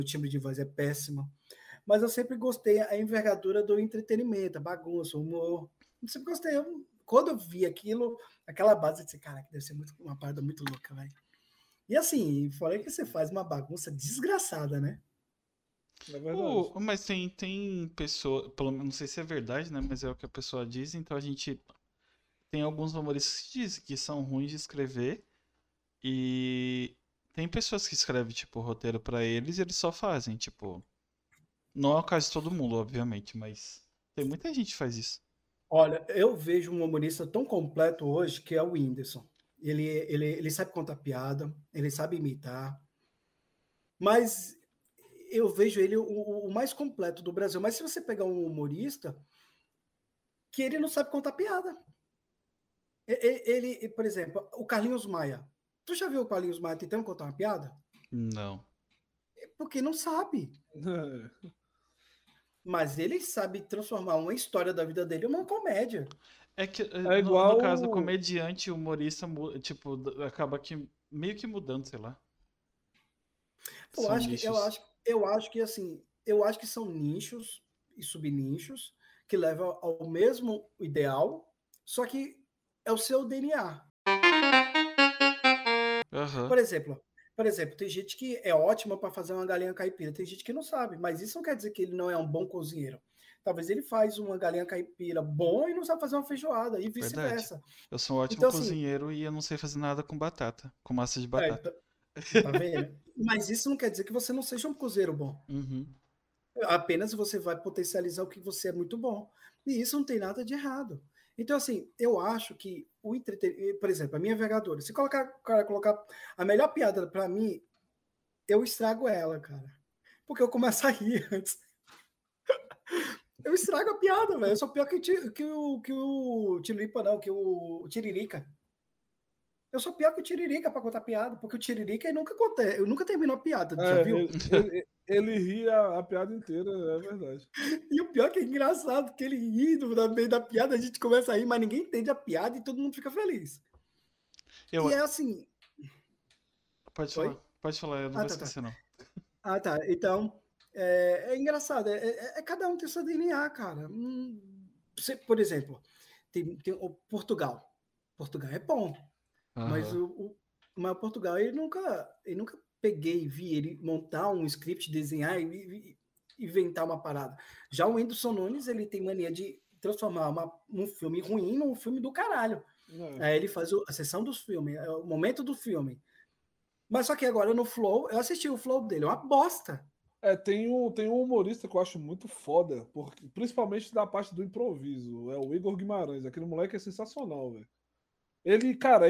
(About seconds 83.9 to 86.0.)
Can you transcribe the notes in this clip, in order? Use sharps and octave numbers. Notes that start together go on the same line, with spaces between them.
G3
F4
D#4
C#4
C4
D#4
C#4
C#4
C4
A#3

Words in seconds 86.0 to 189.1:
Uhum. Por exemplo, por exemplo, tem gente que é ótima para fazer uma galinha caipira, tem gente que não sabe, mas isso não quer dizer que ele não é um bom cozinheiro. Talvez ele faz uma galinha caipira bom e não sabe fazer uma feijoada, e vice-versa. Eu sou um ótimo então, assim cozinheiro assim, e eu não sei fazer nada com batata, com massa de é, batata. É, tá vendo? Mas isso não quer dizer que você não seja um cozinheiro bom. Uhum. Apenas você vai potencializar o que você é muito bom. E isso não tem nada de errado. Então, assim, eu acho que o entretenimento, por exemplo, a minha vereadora, se colocar, cara, colocar a melhor piada para mim, eu estrago ela, cara. Porque eu começo a rir antes. eu estrago a piada, velho. Eu sou pior que, que, o, que o Tiririca, não, que o Tiririca. Eu sou pior que o Tiririca para contar piada, porque o Tiririca nunca contei, eu nunca terminou a piada, é, já viu? Ele, ele, ri a, a, piada inteira, é verdade. E o pior é que é engraçado, que ele ri no meio da piada, a gente começa a rir, mas ninguém entende a piada e todo mundo fica feliz. Eu... E é assim. Pode falar, Oi? pode falar, eu não ah, vou tá, tá. esquecer, tá. não. Ah, tá. Então, é, é engraçado, é, é, é, cada um tem seu DNA, cara. Hum, você, por exemplo, tem, tem o Portugal. Portugal é bom. Uhum. Mas o, o, mas Portugal, ele nunca, ele nunca peguei e vi ele montar um script, desenhar e, inventar uma parada. Já o Whindersson Nunes, ele tem mania de transformar uma, um filme ruim num filme do caralho. Uhum. Aí ele faz a sessão dos filmes, é o momento do filme. Mas só que agora no Flow, eu assisti o Flow dele, é uma bosta. É, tem um, tem um humorista que eu acho muito foda, porque, principalmente da parte do improviso. É o Igor Guimarães. Aquele moleque é sensacional, velho. Ele, cara,